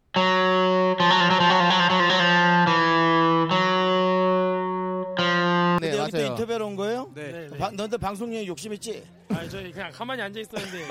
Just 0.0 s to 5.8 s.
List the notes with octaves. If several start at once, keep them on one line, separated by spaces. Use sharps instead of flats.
F#3
F3
F#3
F3
F#3
F3
F#3
F3
F#3
F3
F#3
F3
F#3
F3
E3
F#3
F3